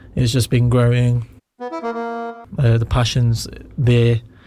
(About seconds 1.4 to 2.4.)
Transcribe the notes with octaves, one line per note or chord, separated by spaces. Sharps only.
B3
E4
A#3
A#3